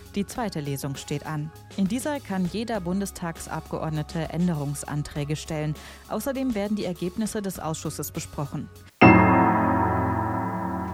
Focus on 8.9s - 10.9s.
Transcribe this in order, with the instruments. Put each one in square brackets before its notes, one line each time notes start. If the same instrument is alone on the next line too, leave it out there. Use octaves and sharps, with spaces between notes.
[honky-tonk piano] F2 A2 F#3 D#4 C7 E7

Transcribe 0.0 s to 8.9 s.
Die zweite Lesung steht an. In dieser kann jeder Bundestagsabgeordnete Änderungsanträge stellen. Außerdem werden die Ergebnisse des Ausschusses besprochen.